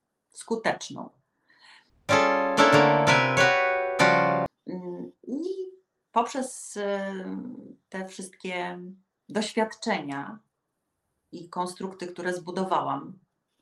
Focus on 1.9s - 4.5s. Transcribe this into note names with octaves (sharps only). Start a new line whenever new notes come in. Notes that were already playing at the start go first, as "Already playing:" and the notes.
G3 C#4 F4 G#4 A4
A#3 C#4 D4 E4 F4 A4
D3 A3 A#3
C3 F4 A#4 B4 E5 G#5
F#4 G4 B4 C#5
C#3 F3 G3 F4 F#4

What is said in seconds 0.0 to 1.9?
Skuteczną.